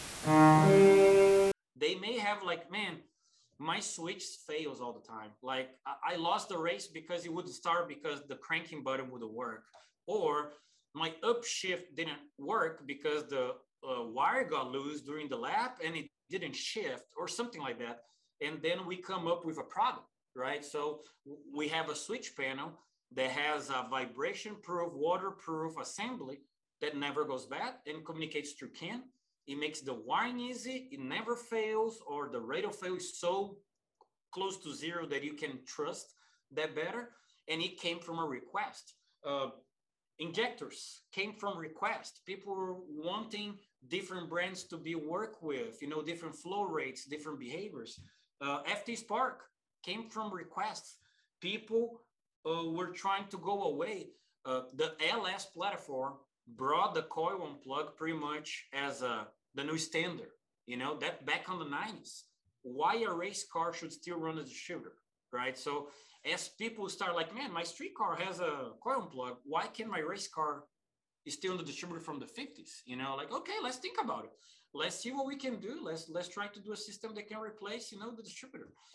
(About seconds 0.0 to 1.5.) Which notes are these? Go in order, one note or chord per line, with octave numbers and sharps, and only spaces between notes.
D#3
G3